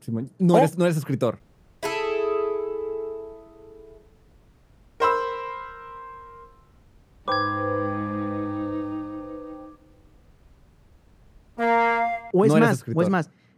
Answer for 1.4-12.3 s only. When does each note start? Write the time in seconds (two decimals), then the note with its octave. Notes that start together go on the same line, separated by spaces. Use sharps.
1.83 E4 G#4 A4
5.00 A#4 C5 B5 E6
7.28 G#2 D#4 B4 C5 G5 D6 G#6
11.59 A#3 F5